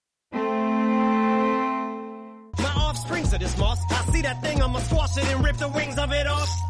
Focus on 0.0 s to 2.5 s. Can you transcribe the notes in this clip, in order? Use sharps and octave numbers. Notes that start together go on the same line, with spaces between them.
A3 C4